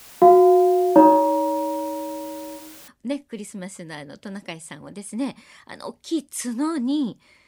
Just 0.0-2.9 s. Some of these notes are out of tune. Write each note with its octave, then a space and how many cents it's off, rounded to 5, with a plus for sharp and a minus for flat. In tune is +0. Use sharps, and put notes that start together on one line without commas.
F#4 -20 F5 +0
D#4 +15 C#5 +30 A#5 +25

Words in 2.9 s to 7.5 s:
ね、クリスマスのあの、トナカイさんをですね、あの、大きい角に、